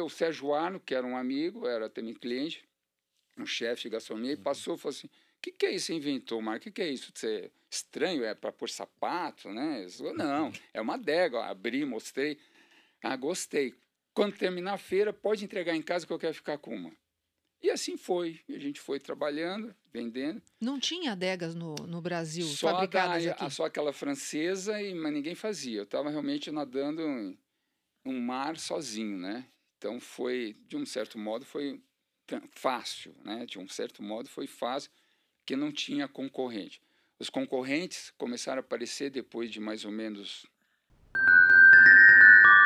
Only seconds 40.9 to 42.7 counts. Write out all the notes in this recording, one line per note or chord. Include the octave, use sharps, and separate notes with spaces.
G6
F#6
G6
A6
A#6
A6
F#6
D6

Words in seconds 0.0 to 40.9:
O Sérgio Arno, que era um amigo, era também cliente, um chefe de gastronomia, e passou e falou assim: o que, que é isso você inventou, Marco? O que, que é isso? Você, estranho? É para pôr sapato, né? Falei, Não, é uma adega. Abri, mostrei. Ah, gostei. Quando terminar a feira, pode entregar em casa que eu quero ficar com uma. E assim foi. A gente foi trabalhando, vendendo. Não tinha adegas no, no Brasil só fabricadas da, aqui? Só aquela francesa, e, mas ninguém fazia. Eu estava realmente nadando um mar sozinho, né? Então foi, de um certo modo, foi fácil, né? De um certo modo foi fácil, porque não tinha concorrente. Os concorrentes começaram a aparecer depois de mais ou menos